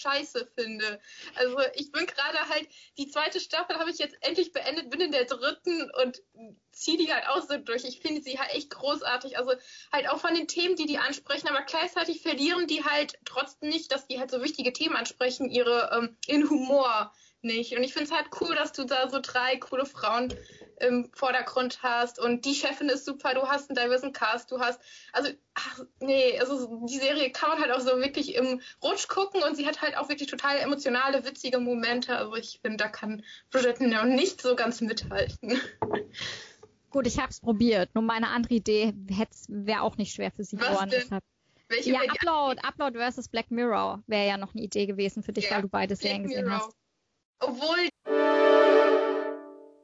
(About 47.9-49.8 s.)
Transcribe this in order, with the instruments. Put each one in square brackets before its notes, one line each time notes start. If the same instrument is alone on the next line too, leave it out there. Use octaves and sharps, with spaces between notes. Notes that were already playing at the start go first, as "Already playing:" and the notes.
[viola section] D4 E4 G4 A4 D5 D#5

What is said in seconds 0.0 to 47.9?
scheiße finde. Also ich bin gerade halt, die zweite Staffel habe ich jetzt endlich beendet, bin in der dritten und ziehe die halt auch so durch. Ich finde sie halt echt großartig. Also halt auch von den Themen, die die ansprechen, aber gleichzeitig verlieren die halt trotzdem nicht, dass die halt so wichtige Themen ansprechen, ihre ähm, in Humor nicht. Und ich finde es halt cool, dass du da so drei coole Frauen im Vordergrund hast. Und die Chefin ist super, du hast einen diversen Cast, du hast, also, ach, nee, also die Serie kann man halt auch so wirklich im Rutsch gucken und sie hat halt auch wirklich total emotionale, witzige Momente. Also ich finde, da kann Bridgerton ja nicht so ganz mithalten. Gut, ich habe es probiert. Nur meine andere Idee wäre auch nicht schwer für sie geworden. Deshalb. Welche ja, Upload, Upload versus Black Mirror wäre ja noch eine Idee gewesen für dich, ja, weil du beide Serien gesehen hast. Obwohl,